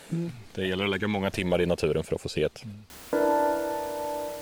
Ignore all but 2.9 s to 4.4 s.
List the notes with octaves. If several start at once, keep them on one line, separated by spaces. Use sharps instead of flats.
D4 E4 A#4 B4 D5 A5